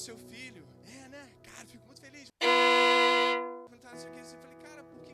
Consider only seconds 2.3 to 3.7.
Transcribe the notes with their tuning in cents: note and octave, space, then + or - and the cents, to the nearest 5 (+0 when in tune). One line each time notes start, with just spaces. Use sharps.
B3 -10 F4 -35